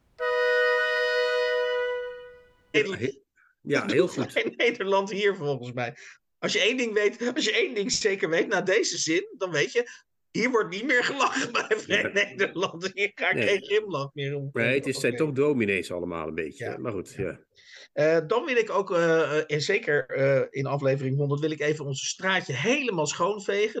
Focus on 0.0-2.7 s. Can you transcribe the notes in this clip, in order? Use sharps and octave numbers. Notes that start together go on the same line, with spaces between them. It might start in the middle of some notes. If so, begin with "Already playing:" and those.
B4 D#5